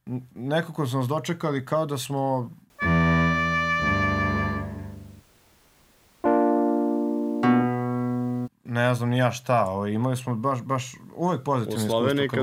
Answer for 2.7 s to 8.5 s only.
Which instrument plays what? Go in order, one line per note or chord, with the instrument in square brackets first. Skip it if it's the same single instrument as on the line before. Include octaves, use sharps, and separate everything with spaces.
[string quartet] E2 [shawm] D5
[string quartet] D2 G2
[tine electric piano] A#3 D4 F4
[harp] B2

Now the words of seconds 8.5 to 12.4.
ne znam ni ja šta, ovaj, imali smo baš, baš uvek U pozitivne Sloveniji iskustva